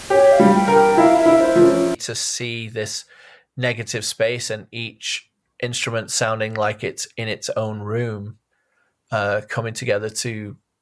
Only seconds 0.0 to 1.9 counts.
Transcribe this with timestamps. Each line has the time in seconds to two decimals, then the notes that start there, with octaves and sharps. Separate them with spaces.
0.10 G4 C#5
0.32 F5
0.40 G3
0.54 G5
0.68 A#4
0.76 G5
0.97 E4 F5
1.19 E5
1.26 E4
1.40 C5
1.56 F3
1.63 C#4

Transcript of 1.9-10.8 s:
to see this negative space and each instrument sounding like it's in its own room, uh, coming together to